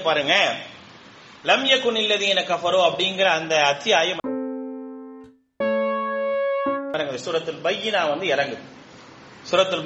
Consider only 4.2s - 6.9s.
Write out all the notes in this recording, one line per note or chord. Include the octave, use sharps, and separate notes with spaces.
C4 A4
A3 C#5
C#4